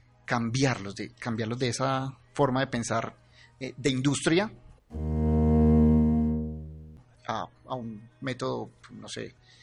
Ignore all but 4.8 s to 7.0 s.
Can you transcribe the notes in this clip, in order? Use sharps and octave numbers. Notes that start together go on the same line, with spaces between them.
D#2 A#3